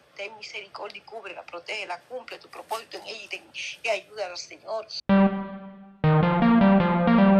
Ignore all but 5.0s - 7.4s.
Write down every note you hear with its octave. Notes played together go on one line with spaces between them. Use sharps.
G3
D#3
F3
A#3
G3
F3
A#3
G3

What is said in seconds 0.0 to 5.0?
Ten misericordia y cúbrela, protégela, cumple tu propósito en ella y, ten, y ayúdala, Señor.